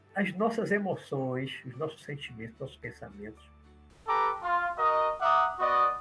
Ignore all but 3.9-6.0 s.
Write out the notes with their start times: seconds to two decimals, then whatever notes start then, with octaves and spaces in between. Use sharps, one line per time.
4.07 G4 A4 B4 A#5 D6
4.43 F4
4.78 F#4 A#4 D#5
5.21 E5 F#5 A#5 D6 D#6
5.59 B3 F#4 D5 D#5